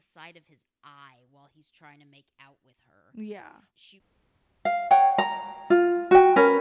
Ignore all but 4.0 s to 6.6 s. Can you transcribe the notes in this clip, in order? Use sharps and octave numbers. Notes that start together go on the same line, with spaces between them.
F5
C#5 F#5 G5
A#5
F4
F#4 G5
C#4 A#4 B4